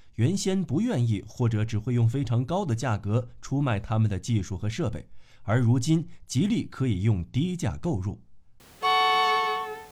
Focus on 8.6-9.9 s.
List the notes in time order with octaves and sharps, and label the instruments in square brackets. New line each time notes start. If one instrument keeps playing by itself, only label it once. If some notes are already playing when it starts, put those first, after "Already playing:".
[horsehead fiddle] A4 [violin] F#5 [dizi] C#6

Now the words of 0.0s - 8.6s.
原先不愿意或者只会用非常高的价格出卖他们的技术和设备，而如今吉利可以用低价购入。